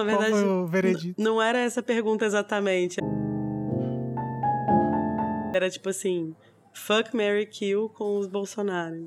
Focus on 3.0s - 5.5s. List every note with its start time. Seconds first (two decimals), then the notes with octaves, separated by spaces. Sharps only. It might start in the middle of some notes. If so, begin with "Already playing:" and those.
Already playing: E2 C3 D#3 G#3 A5
3.68 C3 F3 A#3
4.17 A5
4.43 G#5
4.68 F2 D3 F3 A3 G#5
4.93 A5
5.18 A5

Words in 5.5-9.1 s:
Era tipo assim: Fuck, Mary Kill com os Bolsonaro.